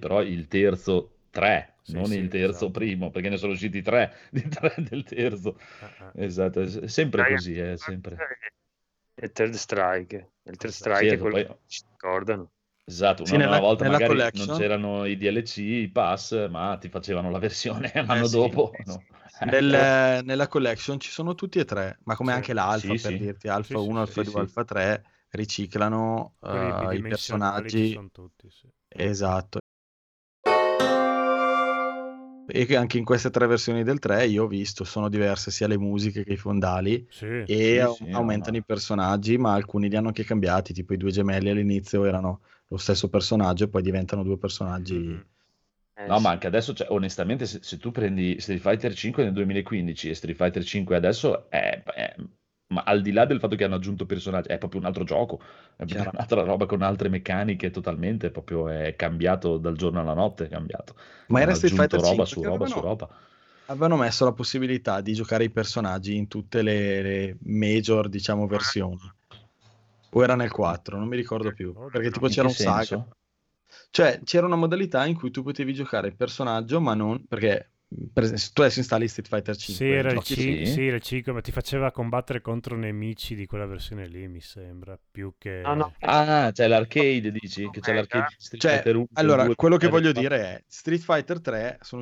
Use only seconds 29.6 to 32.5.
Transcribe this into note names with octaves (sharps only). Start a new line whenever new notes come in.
F#4 A4 C5 D#5
C4 F5 D6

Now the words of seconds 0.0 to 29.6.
però il terzo tre, Sì, non sì, il terzo esatto. primo, perché ne sono usciti tre di tre del terzo. Ah, ah. Esatto, è sempre Dai, così, è sempre. E Third Strike. Il Third. Strike Sì, è esatto, quello poi- che si ricordano. Esatto, Sì, una, nella- una volta magari collection- non c'erano i DLC, i pass, ma ti facevano la versione l'anno Eh, sì. dopo. no? Eh, Nel- nella collection ci sono tutti e tre, ma come Sì. anche l'alfa, Sì, per sì. dirti, alfa Sì, sì, 1, sì, alfa sì, 2, sì. alfa 3, riciclano eh, i personaggi. tutti, sì. Esatto,